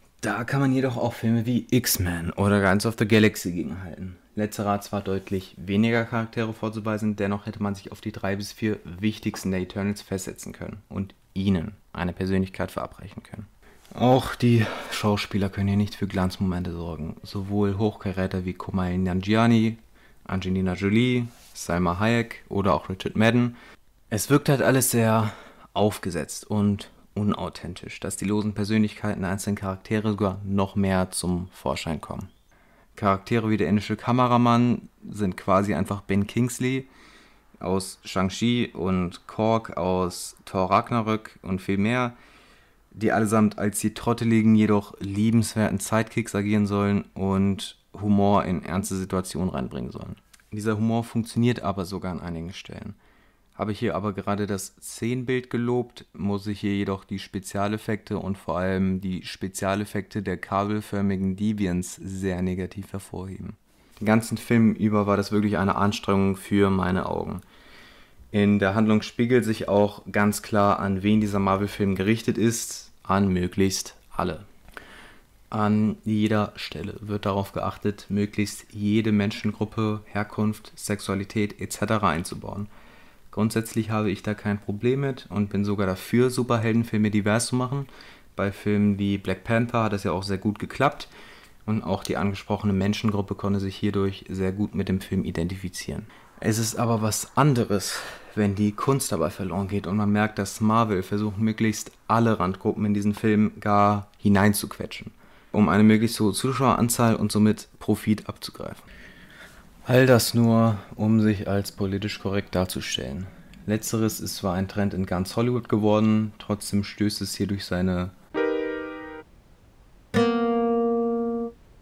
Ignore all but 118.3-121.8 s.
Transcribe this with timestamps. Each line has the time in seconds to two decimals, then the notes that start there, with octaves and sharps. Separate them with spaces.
118.34 D#4 G4 A#4 B4
120.14 A#3 B3